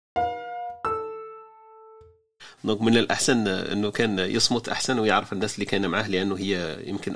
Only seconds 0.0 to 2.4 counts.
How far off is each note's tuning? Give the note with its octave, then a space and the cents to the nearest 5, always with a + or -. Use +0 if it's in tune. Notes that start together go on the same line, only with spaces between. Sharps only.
B4 -40 F5 +30
A4 +5 E6 +0